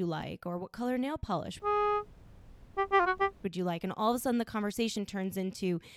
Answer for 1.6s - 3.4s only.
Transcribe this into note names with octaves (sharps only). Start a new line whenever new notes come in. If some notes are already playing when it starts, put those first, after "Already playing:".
G#4
G4
G4
F4
F#4
G4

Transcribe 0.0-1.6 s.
you like? Or what color nail polish